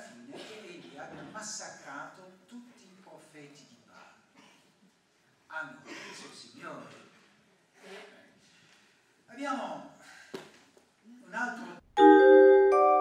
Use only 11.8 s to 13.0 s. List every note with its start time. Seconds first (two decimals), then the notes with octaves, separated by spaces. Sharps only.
11.97 D#4 F4 G4 A#4 G#5
12.16 G4 C5
12.72 D5 F#5 D6